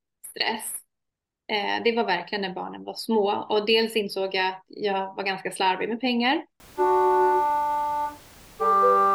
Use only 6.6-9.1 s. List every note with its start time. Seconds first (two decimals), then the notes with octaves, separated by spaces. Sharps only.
6.77 D4 F#4
8.60 G3 G4 A4
8.82 B4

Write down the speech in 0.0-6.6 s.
stress, eh, det var verkligen när barnen var små. Och dels insåg jag att jag var ganska slarvig med pengar.